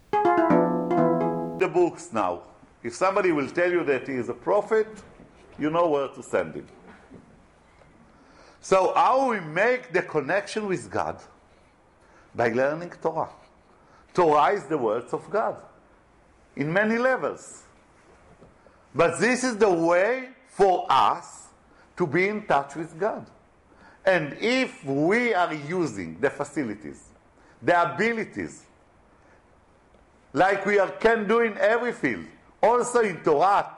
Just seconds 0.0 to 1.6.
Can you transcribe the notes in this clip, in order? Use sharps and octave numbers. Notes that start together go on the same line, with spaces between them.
G#4
F4
E4
F3 B3 D4
F4
E3 B3 E4
G#4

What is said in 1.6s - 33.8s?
the books now. If somebody will tell you that he is a prophet, you know where to send him. So, how we make the connection with God? By learning Torah. Torah is the words of God in many levels. But this is the way for us to be in touch with God. And if we are using the facilities, the abilities, like we are, can do in every field, also in Torah,